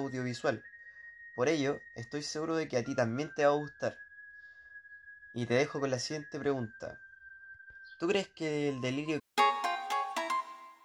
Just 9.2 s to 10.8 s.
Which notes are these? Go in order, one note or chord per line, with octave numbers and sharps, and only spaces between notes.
G#4 C#5 A#5
F4 G5
G#4 C#5
E4 A#5
C6